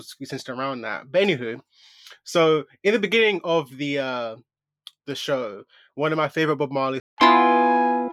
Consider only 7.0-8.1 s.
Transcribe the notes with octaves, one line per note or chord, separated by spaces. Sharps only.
B3 E4 F4 G#5 C6